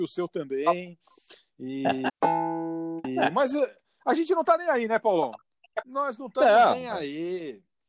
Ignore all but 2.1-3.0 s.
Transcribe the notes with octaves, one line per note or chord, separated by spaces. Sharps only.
E3 A5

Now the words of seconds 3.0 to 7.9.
Mas eh, a gente não tá nem aí, né, Paulão? Nós não estamos nem aí.